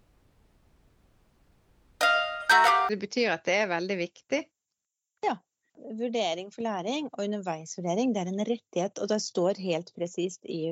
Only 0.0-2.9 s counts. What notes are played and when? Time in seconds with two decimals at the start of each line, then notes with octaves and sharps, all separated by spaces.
2.01 D#5 F5
2.49 A3 F#4 A#5 G6
2.64 G4 A4 F5 F#5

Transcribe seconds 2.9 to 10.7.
Det betyr at det er veldig viktig. Ja. Vurdering for læring og underveisvurdering det er en rettighet, og det står helt presist i